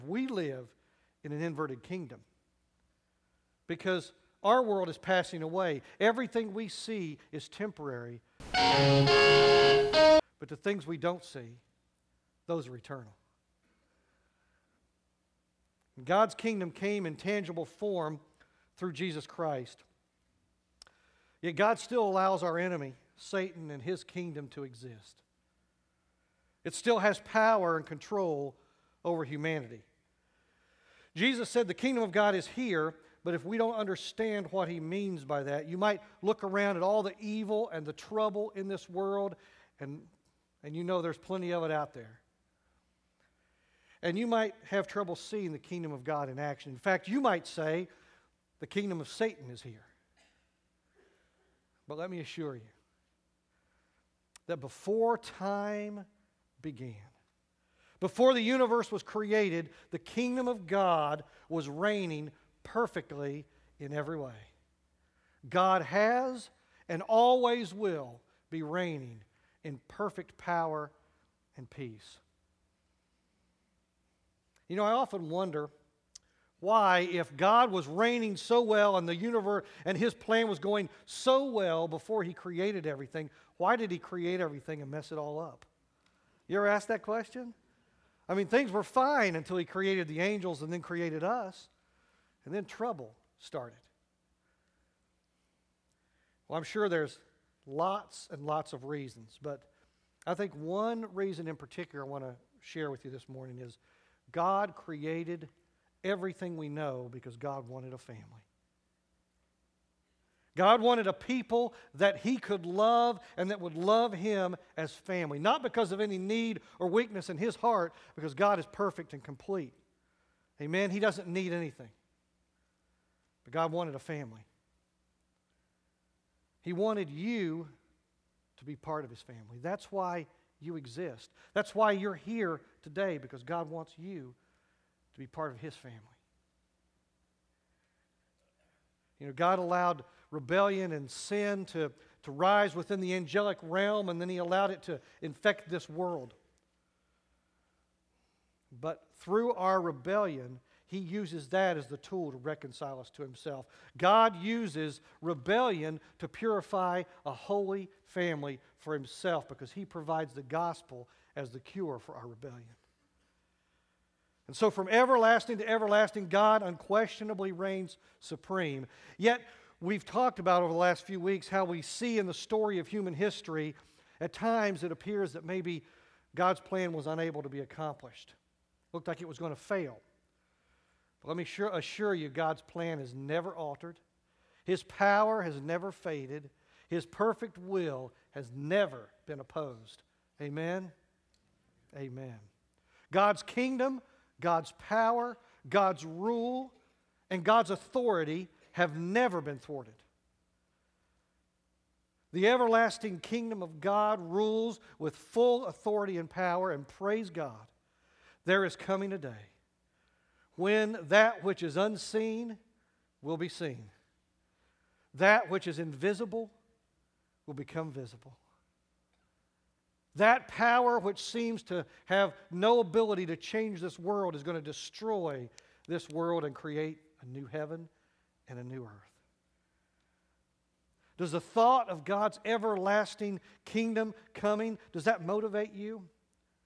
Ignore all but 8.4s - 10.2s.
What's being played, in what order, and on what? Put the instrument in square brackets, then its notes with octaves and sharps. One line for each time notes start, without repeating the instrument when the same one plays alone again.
[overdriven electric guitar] A#4 F#5
C#3
[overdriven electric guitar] F4 C#5 [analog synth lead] G#4
[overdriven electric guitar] D#4 [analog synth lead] D#5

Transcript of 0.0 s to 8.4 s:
We live in an inverted kingdom because our world is passing away. Everything we see is temporary,